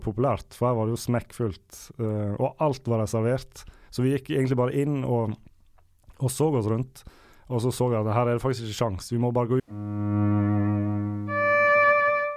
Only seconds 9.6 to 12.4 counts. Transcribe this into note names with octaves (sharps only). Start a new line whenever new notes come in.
G#2
D5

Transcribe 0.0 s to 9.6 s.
populært, for her var det jo smekkfullt. eh, og alt var reservert. Så vi gikk egentlig bare inn og, og så oss rundt. Og så så jeg at her er det faktisk ikke sjans, vi må bare gå